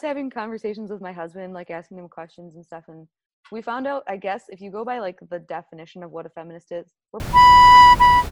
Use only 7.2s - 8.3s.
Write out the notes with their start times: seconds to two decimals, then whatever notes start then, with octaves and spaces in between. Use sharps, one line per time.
7.34 B5
8.00 B5